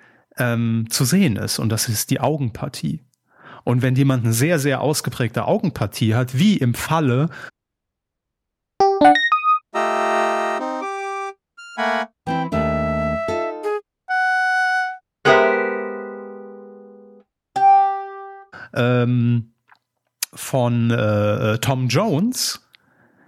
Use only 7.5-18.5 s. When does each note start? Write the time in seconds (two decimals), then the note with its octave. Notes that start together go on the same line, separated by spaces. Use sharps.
8.80 G4
9.01 D4 F#5
9.15 A#6
9.32 D#6
9.75 A3 F4 G4 D#5 A#5 E6
10.59 C4 D#4
10.81 G4 D6
11.58 F6
11.78 A3 A#3 A#4 F#5 G#5 B5
12.27 E3 C4 E4 G5
12.52 D#2 A3 D4 E5
13.28 D#4 F4 A4
13.63 G#4
14.10 F#5
15.25 G#3 B3 G4 A#4 C5 E5
17.56 G4